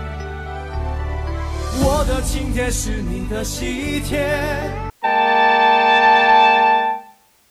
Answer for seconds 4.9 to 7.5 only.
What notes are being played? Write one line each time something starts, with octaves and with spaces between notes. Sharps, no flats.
G#3 A#3 G5 A5